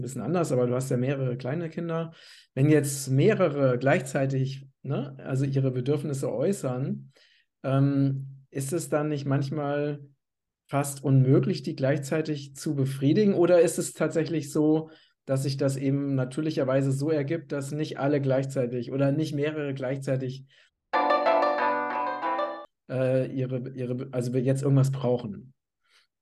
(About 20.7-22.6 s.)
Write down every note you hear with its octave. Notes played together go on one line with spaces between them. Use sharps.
F3 B3 D4 D5
D5
F3 B3 D4 E5
D5
B2 B3 D4
B2 B3 D4
C5
E3 A3 C4 B4
D5